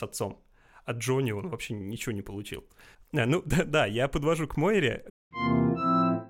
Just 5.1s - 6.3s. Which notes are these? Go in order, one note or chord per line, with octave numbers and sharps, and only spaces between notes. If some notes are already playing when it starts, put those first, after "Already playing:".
E2 C3 E3 A#3 F4 C6
A2 F3 C4 E4 E6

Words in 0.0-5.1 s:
отцом. От Джонни он вообще ничего не получил. А, ну, да, да, я подвожу к Мойре.